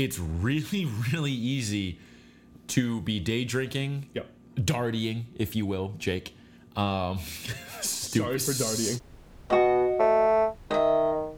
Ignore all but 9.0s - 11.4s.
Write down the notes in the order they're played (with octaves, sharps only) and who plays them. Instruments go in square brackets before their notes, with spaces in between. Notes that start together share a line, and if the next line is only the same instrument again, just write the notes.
[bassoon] B2 [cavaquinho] F#4 D#5
[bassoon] A3
[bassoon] D#3 [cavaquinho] D#5 E5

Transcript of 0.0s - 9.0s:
it's really really easy to be day drinking Yep. dartying, if you will, Jake. Um, Sorry for dartying.